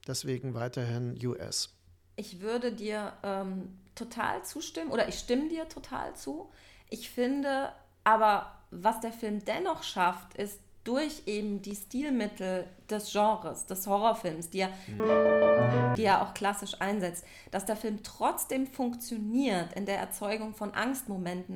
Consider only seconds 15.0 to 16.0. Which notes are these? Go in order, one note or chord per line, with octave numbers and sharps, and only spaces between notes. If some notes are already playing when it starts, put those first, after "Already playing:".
Already playing: A3
D5
D5
D5
B2
B3